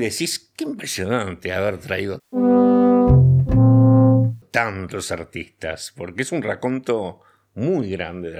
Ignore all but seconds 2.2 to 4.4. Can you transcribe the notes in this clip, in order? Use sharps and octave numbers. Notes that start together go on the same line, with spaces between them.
G3 B3
F2 C3
A#2 F#3 C4